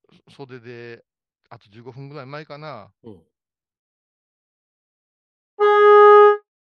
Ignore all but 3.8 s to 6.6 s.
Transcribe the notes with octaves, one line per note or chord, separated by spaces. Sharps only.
G#4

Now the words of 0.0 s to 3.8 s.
袖で、あと15分ぐらい前かな、うん。